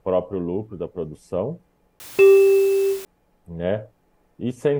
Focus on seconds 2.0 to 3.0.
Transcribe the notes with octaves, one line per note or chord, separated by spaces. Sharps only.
G4 E7